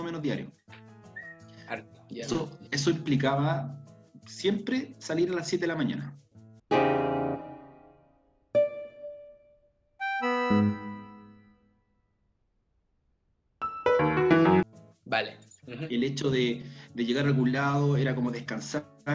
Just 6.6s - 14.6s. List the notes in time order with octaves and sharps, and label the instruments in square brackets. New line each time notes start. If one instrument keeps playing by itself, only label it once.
[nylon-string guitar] E2 C#3 C4 D#4 G4 G#4
D5
[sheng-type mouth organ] G5
B3 B5 E6
[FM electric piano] G#2
[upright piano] E6
B4
D#2
F#4
E3
F#2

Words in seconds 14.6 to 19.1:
Vale. El hecho de, de, llegar a algún lado era como descansar,